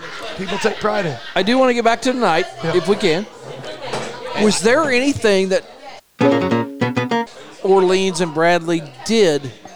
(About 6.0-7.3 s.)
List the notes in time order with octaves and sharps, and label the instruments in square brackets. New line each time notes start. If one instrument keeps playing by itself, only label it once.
[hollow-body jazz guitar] B2 B3 [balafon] C#4 G#4 C#5
[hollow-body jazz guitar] A#2 A#3
F#2 F#3
A#2 A#3
B2 B3
B2 B3
A#3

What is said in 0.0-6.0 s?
People take pride in. it. I do want to get back to tonight, Yeah. if we can. Was there anything that